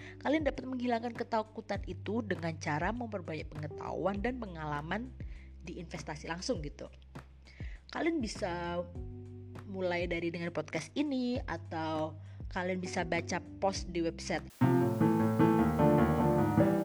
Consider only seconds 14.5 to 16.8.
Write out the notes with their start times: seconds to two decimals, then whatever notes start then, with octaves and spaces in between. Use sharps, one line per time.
14.61 C3 F3
14.81 A2
15.01 E3 A3
15.19 A2
15.39 E3 A3
15.59 D#2
15.79 D3 F3 A3 D4
15.98 D#2
16.18 D3 F3 A3 D4
16.38 G#2
16.57 E3 G3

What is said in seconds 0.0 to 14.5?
Kalian dapat menghilangkan ketakutan itu dengan cara memperbanyak pengetahuan dan pengalaman di investasi langsung gitu. Kalian bisa mulai dari dengan podcast ini atau Kalian bisa baca post di website